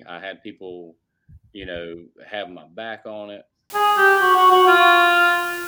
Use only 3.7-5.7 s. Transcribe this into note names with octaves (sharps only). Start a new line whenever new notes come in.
G#4
G4
F#4
F#4
F#4
F4